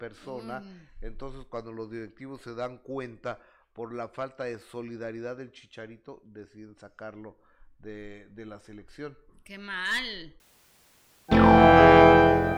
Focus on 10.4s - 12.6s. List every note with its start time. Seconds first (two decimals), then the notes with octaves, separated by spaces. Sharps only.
11.31 F1 E3 A3 C4 E4 G5
11.77 G#4 D#6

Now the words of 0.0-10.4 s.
persona. Mm. Entonces, cuando los directivos se dan cuenta por la falta de solidaridad del Chicharito, deciden sacarlo de, de la selección. Qué mal.